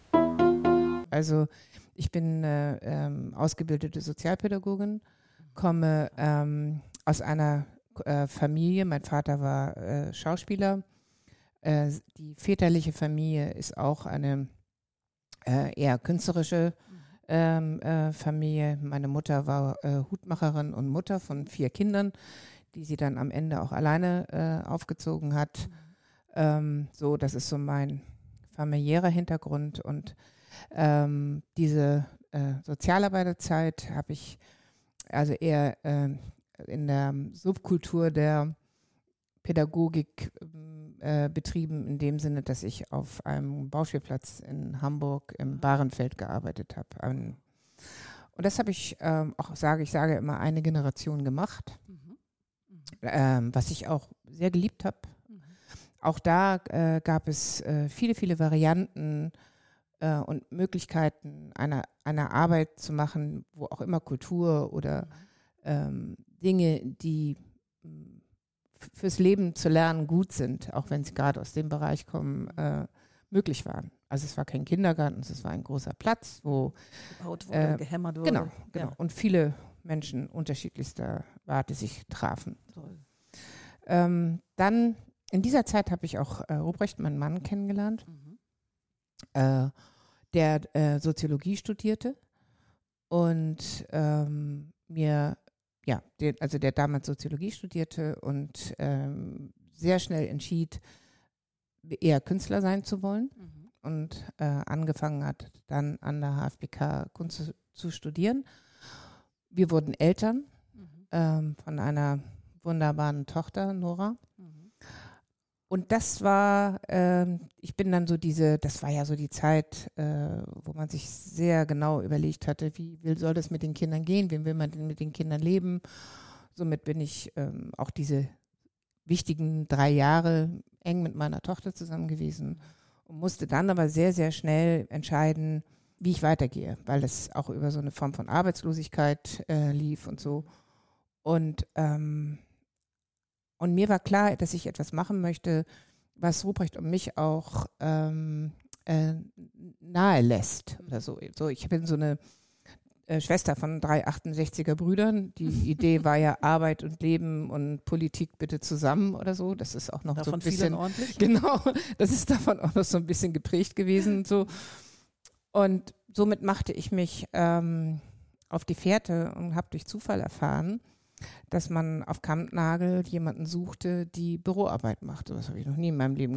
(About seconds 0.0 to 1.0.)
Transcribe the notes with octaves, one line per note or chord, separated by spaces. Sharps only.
E2 E4
E2 F4
E2 F4